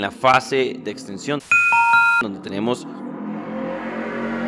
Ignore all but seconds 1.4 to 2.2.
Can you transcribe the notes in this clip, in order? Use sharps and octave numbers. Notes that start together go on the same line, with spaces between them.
F6 D#7
A#5
F6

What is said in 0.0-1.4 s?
la fase de extensión